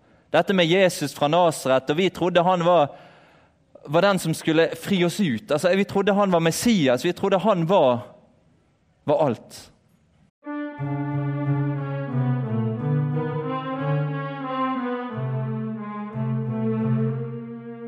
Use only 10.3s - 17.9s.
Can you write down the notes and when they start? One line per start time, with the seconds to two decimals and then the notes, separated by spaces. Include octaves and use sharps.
10.46 D4
10.79 C#3 D4
11.12 C#3
11.46 C#3
11.79 C#3 C#4
12.12 C3 B3
12.46 A#2 A3
12.79 D3 B3
13.12 D#3 B3
13.46 C4
13.79 D3 C#4
14.13 C#4
14.46 C4
14.79 B3
15.13 C3 A3
15.80 G#3
16.13 C3 A3
16.46 B2 A3
16.80 C3
17.13 A#3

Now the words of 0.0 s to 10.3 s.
Dette med Jesus fra Nasaret, og vi trodde han var, var den som skulle fri oss ut. Altså, Vi trodde han var Messias, vi trodde han var, var alt.